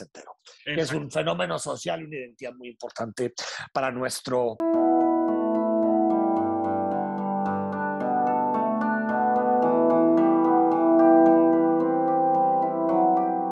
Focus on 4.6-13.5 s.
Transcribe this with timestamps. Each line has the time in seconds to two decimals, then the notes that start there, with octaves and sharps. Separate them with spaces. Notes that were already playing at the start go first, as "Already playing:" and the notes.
Already playing: E4
4.74 B2
5.00 B4
5.28 A3
5.55 E4
5.82 B2
6.10 G3
6.36 G2
6.64 G2
6.91 D3
7.18 G3
7.46 G2
7.72 D4
8.00 B2
8.27 A4
8.54 A3
8.81 D4
9.09 B2
9.36 B3
9.62 E3
9.90 E3
10.17 G3
10.44 B3
10.71 E3
10.99 G4
11.26 G3
11.53 B4
11.80 C4
12.08 G4
12.34 G3
12.62 E4
12.89 F#3
13.17 G4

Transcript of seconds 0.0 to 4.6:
entero. Es un fenómeno social y una identidad muy importante para nuestro